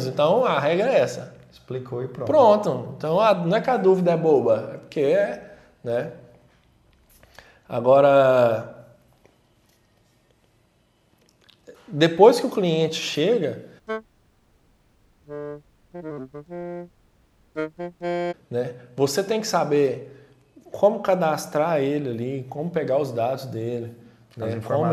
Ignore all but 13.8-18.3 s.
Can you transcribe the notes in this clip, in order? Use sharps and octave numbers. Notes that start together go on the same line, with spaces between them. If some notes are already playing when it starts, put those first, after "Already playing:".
A3
D3
F3
D#3
D3
C3
D3
F3
D#3
F3
F3